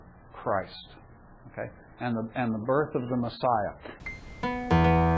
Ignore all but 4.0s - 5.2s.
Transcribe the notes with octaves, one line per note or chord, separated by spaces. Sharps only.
C7
B3
E2
B3